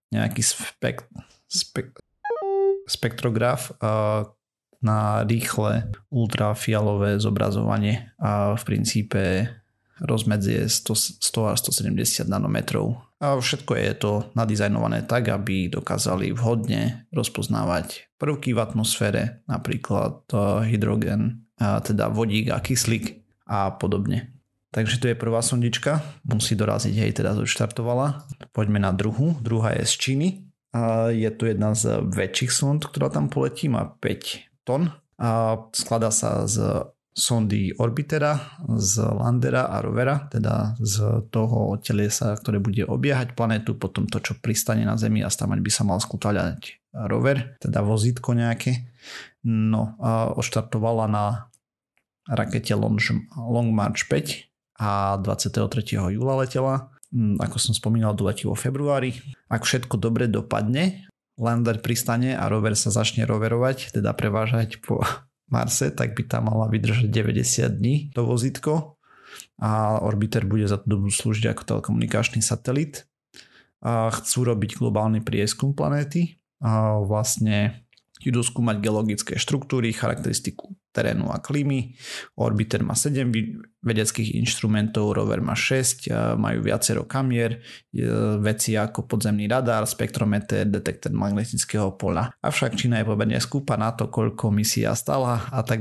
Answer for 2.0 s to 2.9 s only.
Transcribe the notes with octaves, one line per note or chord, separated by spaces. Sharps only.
G#5
A#4
D#5
G4